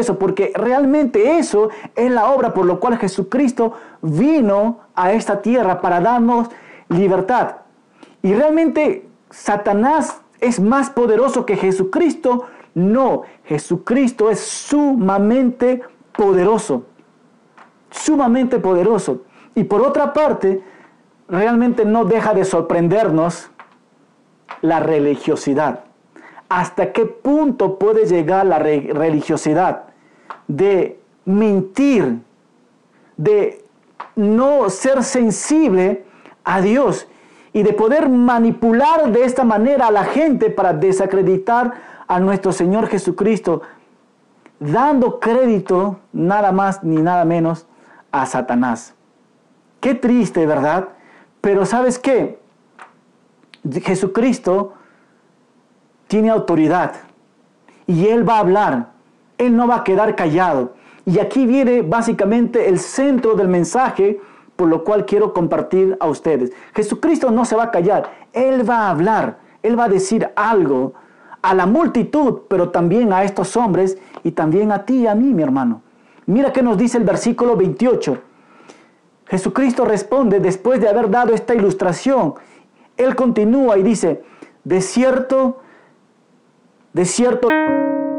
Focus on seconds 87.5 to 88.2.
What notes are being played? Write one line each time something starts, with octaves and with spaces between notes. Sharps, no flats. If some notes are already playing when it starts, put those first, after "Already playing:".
Already playing: D#4 D#5
C#4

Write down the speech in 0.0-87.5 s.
eso, porque realmente eso es la obra por lo cual Jesucristo vino a esta tierra para darnos libertad. Y realmente Satanás es más poderoso que Jesucristo, no, Jesucristo es sumamente poderoso, sumamente poderoso. Y por otra parte, realmente no deja de sorprendernos la religiosidad. ¿Hasta qué punto puede llegar la religiosidad de mentir, de no ser sensible a Dios y de poder manipular de esta manera a la gente para desacreditar a nuestro Señor Jesucristo, dando crédito nada más ni nada menos a Satanás? Qué triste, ¿verdad? Pero ¿sabes qué? Jesucristo tiene autoridad y Él va a hablar. Él no va a quedar callado. Y aquí viene básicamente el centro del mensaje por lo cual quiero compartir a ustedes. Jesucristo no se va a callar, Él va a hablar, Él va a decir algo a la multitud, pero también a estos hombres y también a ti y a mí, mi hermano. Mira qué nos dice el versículo 28. Jesucristo responde después de haber dado esta ilustración. Él continúa y dice, de cierto, de cierto